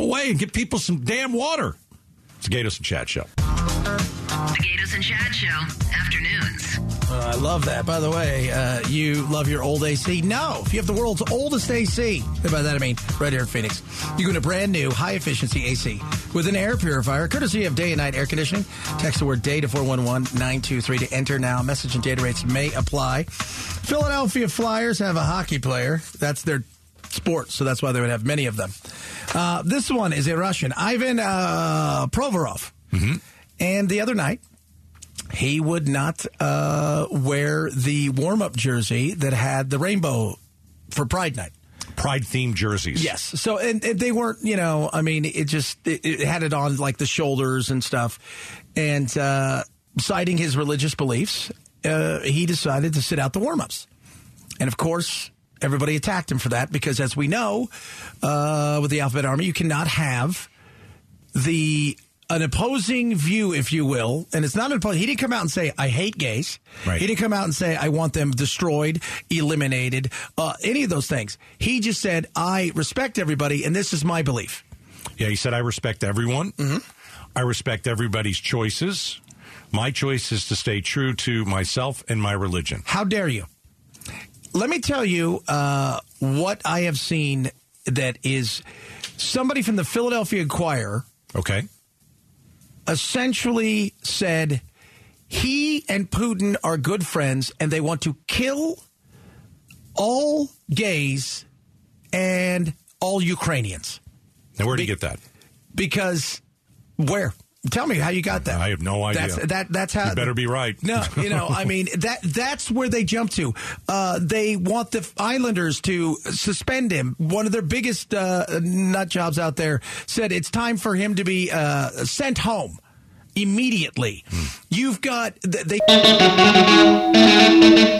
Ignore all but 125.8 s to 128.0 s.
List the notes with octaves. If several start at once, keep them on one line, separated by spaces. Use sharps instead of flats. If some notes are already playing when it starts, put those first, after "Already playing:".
Already playing: D#5
A3 G#4
A3 G#4
F#3 G#4
F#3 C#6
G#3
F#3 D#5
G#3 E4
F#5
E4
A3 F#5
G#3 E4
A3
E4
A3 D#5
A3 D#5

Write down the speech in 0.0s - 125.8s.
away and give people some damn water. It's a Gaydos and Chad Show. The Gaydos and Chad Show, afternoons. Uh, I love that. By the way, uh, you love your old AC? No. If you have the world's oldest AC, and by that I mean right here in Phoenix, you get a brand new high efficiency AC with an air purifier, courtesy of day and night air conditioning. Text the word day to 411-923 to enter now. Message and data rates may apply. Philadelphia Flyers have a hockey player. That's their sport, so that's why they would have many of them. Uh, this one is a Russian, Ivan uh, Provorov. And the other night, he would not uh, wear the warm up jersey that had the rainbow for Pride Night. Pride themed jerseys. Yes. So, and, and they weren't, you know, I mean, it just, it, it had it on like the shoulders and stuff. And, uh, citing his religious beliefs, uh, he decided to sit out the warm ups. And of course, everybody attacked him for that because as we know, uh, with the Alphabet Army, you cannot have the, an opposing view, if you will, and it's not an opposing. He didn't come out and say, I hate gays. Right. He didn't come out and say, I want them destroyed, eliminated, uh, any of those things. He just said, I respect everybody, and this is my belief. Yeah, he said, I respect everyone. Mm-hmm. I respect everybody's choices. My choice is to stay true to myself and my religion. How dare you? Let me tell you uh, what I have seen that is somebody from the Philadelphia Inquirer Okay. essentially said he and Putin are good friends and they want to kill all gays and all Ukrainians. Now, where did you get that? Because where? Tell me how you got that. I have no idea. That's that. That's how. You better be right. No, you know, I mean that. That's where they jump to. Uh, they want the Islanders to suspend him. One of their biggest uh, nut jobs out there said it's time for him to be uh, sent home immediately. You've got. They